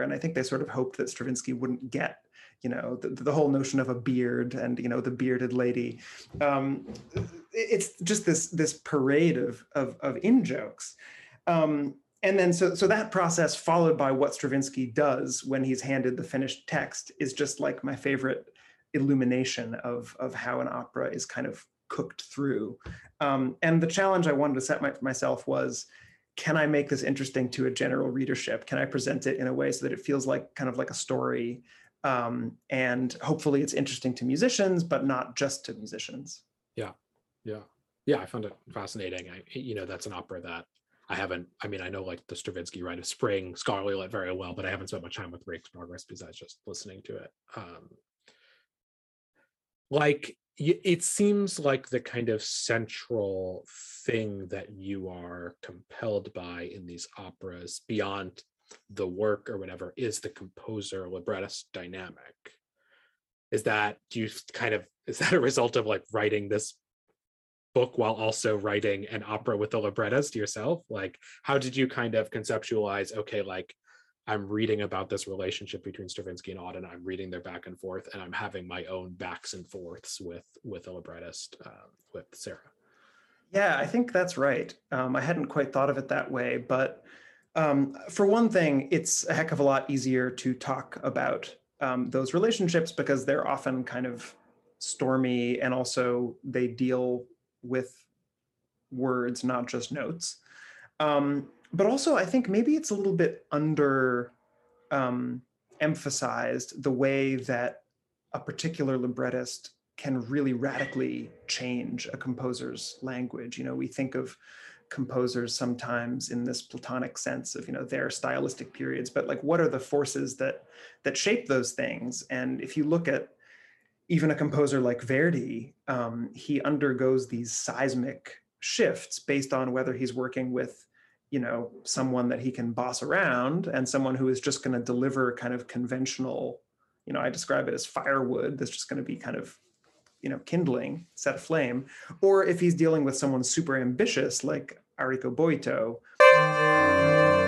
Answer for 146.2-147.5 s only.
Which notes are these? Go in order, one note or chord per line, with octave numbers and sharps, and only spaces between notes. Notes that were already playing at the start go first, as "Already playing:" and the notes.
Already playing: C5 D5
D#3
D#3
F#2
D#3
F#2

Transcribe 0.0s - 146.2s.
And i think they sort of hoped that stravinsky wouldn't get you know the, the whole notion of a beard and you know the bearded lady. Um, it's just this this parade of of, of in jokes um, and then so so that process followed by what stravinsky does when he's handed the finished text is just like my favorite illumination of of how an opera is kind of cooked through. Um, and the challenge i wanted to set my, myself was can I make this interesting to a general readership? Can I present it in a way so that it feels like kind of like a story um, and hopefully it's interesting to musicians, but not just to musicians. Yeah, yeah, yeah. I found it fascinating. I, you know, that's an opera that I haven't. I mean, I know like the Stravinsky Rite of Spring, Scholarly Lit very well, but I haven't spent much time with Rake's Progress besides just listening to it. Um, like it seems like the kind of central thing that you are compelled by in these operas beyond the work or whatever is the composer librettist dynamic. Is that do you kind of is that a result of like writing this book while also writing an opera with the librettist yourself? Like how did you kind of conceptualize okay like i'm reading about this relationship between stravinsky and auden i'm reading their back and forth and i'm having my own backs and forths with with a librettist uh, with sarah? Yeah i think that's right. Um, i hadn't quite thought of it that way but um, for one thing, it's a heck of a lot easier to talk about um, those relationships because they're often kind of stormy and also they deal with words, not just notes. Um, but also, I think maybe it's a little bit under um, emphasized the way that a particular librettist can really radically change a composer's language. You know, we think of composers sometimes in this platonic sense of you know their stylistic periods but like what are the forces that that shape those things and if you look at even a composer like verdi um, he undergoes these seismic shifts based on whether he's working with you know someone that he can boss around and someone who is just going to deliver kind of conventional you know i describe it as firewood that's just going to be kind of you know kindling set aflame or if he's dealing with someone super ambitious like Arrigo Boito